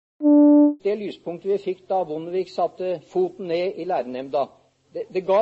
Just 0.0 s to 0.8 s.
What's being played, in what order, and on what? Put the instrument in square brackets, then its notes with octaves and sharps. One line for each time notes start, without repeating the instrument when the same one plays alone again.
[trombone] D4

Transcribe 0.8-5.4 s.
det lyspunktet vi fikk da Bondevik satte foten ned i lærernemnda, det, det, ga